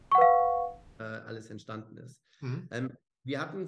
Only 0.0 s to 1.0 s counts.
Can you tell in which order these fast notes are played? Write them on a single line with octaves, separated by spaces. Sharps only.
C#6 F#5 B4 F5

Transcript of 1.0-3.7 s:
alles entstanden ist. Mhm. Ähm, wir hatten